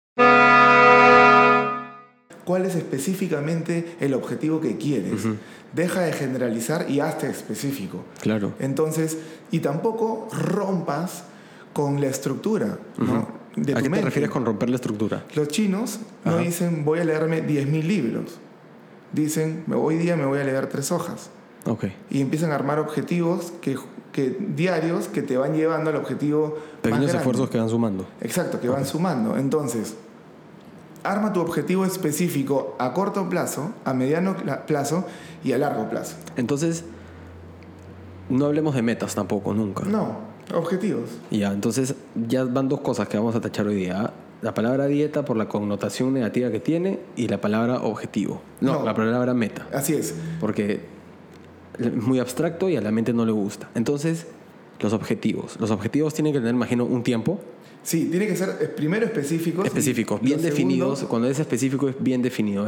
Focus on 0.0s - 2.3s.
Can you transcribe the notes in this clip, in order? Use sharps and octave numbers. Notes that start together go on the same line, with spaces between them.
C#3 G#3 B3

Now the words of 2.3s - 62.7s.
¿Cuál es específicamente el objetivo que quieres? Deja de generalizar y hazte específico. Claro. Entonces, y tampoco rompas con la estructura. ¿no? ¿A qué te refieres con romper la estructura? Los chinos no dicen voy a leerme 10.000 libros. Dicen hoy día me voy a leer tres hojas. Okay. Y empiezan a armar objetivos que, que diarios que te van llevando al objetivo. Pequeños esfuerzos que van sumando. Exacto, que van sumando. Entonces, arma tu objetivo específico a corto plazo, a mediano plazo y a largo plazo. Entonces, no hablemos de metas tampoco, nunca. No, Objetivos. Ya, entonces ya van dos cosas que vamos a tachar hoy día. La palabra dieta por la connotación negativa que tiene y la palabra objetivo. No, la palabra meta. Así es. Porque es muy abstracto y a la mente no le gusta. Entonces, los objetivos. Los objetivos tienen que tener, imagino, un tiempo. Sí, tiene que ser primero específicos. Específicos, bien definidos. Cuando es específico es bien definido.